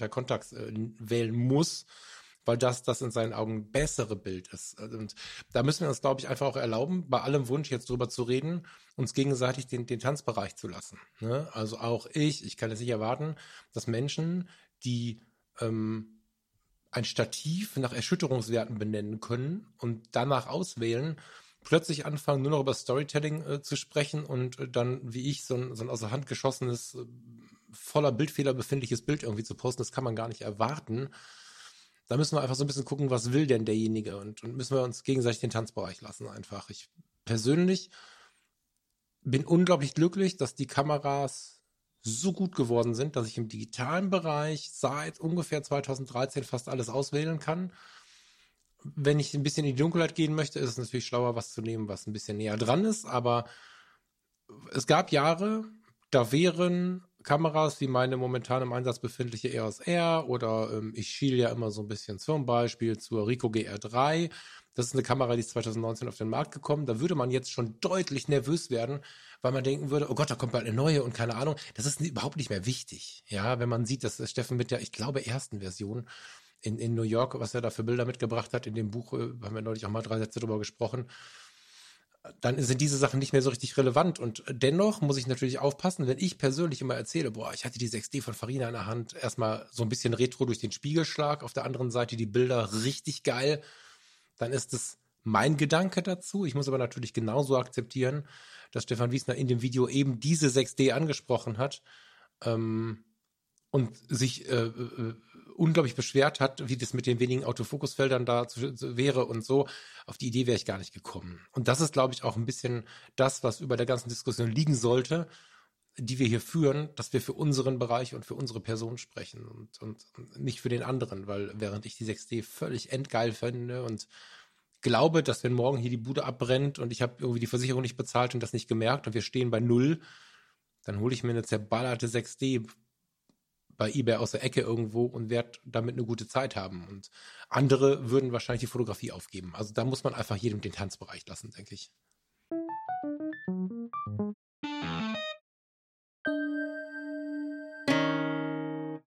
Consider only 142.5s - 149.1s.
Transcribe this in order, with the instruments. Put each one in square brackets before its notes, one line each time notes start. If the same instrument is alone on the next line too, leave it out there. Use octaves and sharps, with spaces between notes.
[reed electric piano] E4
A5
F#5
D4
D#4
A6
F#3
A#3
D6
G#2
G#3
[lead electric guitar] D4
E2
A3
D#5
[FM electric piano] D4 D#5 G6
[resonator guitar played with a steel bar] D#3 C#4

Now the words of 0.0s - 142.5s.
der Kontax äh, wählen muss, weil das das in seinen Augen bessere Bild ist. Und da müssen wir uns, glaube ich, einfach auch erlauben, bei allem Wunsch jetzt drüber zu reden, uns gegenseitig den, den Tanzbereich zu lassen. Ne? Also auch ich, ich kann es nicht erwarten, dass Menschen, die ähm, ein Stativ nach Erschütterungswerten benennen können und danach auswählen, plötzlich anfangen, nur noch über Storytelling äh, zu sprechen und äh, dann, wie ich, so ein, so ein aus der Hand geschossenes, äh, voller Bildfehler befindliches Bild irgendwie zu posten, das kann man gar nicht erwarten da müssen wir einfach so ein bisschen gucken, was will denn derjenige und, und müssen wir uns gegenseitig den Tanzbereich lassen einfach. Ich persönlich bin unglaublich glücklich, dass die Kameras so gut geworden sind, dass ich im digitalen Bereich seit ungefähr 2013 fast alles auswählen kann. Wenn ich ein bisschen in die Dunkelheit gehen möchte, ist es natürlich schlauer, was zu nehmen, was ein bisschen näher dran ist. Aber es gab Jahre, da wären Kameras wie meine momentan im Einsatz befindliche EOS R oder ähm, ich schiele ja immer so ein bisschen zum Beispiel zur Rico GR3. Das ist eine Kamera, die ist 2019 auf den Markt gekommen. Da würde man jetzt schon deutlich nervös werden, weil man denken würde, oh Gott, da kommt bald eine neue und keine Ahnung. Das ist überhaupt nicht mehr wichtig. Ja, wenn man sieht, dass Steffen mit der, ich glaube, ersten Version in, in New York, was er da für Bilder mitgebracht hat, in dem Buch, äh, haben wir neulich auch mal drei Sätze drüber gesprochen, dann sind diese Sachen nicht mehr so richtig relevant. Und dennoch muss ich natürlich aufpassen, wenn ich persönlich immer erzähle, boah, ich hatte die 6D von Farina in der Hand, erstmal so ein bisschen retro durch den Spiegelschlag, auf der anderen Seite die Bilder richtig geil, dann ist es mein Gedanke dazu. Ich muss aber natürlich genauso akzeptieren, dass Stefan Wiesner in dem Video eben diese 6D angesprochen hat. Ähm, und sich äh, äh, unglaublich beschwert hat, wie das mit den wenigen Autofokusfeldern da zu, zu, wäre und so. Auf die Idee wäre ich gar nicht gekommen. Und das ist, glaube ich, auch ein bisschen das, was über der ganzen Diskussion liegen sollte, die wir hier führen, dass wir für unseren Bereich und für unsere Person sprechen und, und, nicht für den anderen, weil während ich die 6D völlig endgeil finde und glaube, dass wenn morgen hier die Bude abbrennt und ich habe irgendwie die Versicherung nicht bezahlt und das nicht gemerkt und wir stehen bei null, dann hole ich mir eine zerballerte 6D bei eBay aus der Ecke irgendwo und werde damit eine gute Zeit haben. Und andere würden wahrscheinlich die Fotografie aufgeben. Also da muss man einfach jedem den Tanzbereich lassen, denke ich.